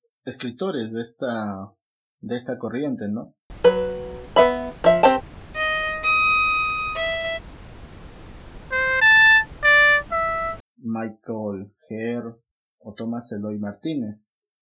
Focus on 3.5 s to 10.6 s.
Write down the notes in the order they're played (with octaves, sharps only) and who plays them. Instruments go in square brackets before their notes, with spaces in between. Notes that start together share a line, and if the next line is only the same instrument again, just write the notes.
[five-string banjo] F#3 B4
B3 E5 B5
F3 E5
C4 G4 C5 G5 A5
[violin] D#5
D#6
E5
[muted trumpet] C5
A5
D5
E5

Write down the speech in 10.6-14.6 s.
Michael Herr, o Tomás Eloy Martínez,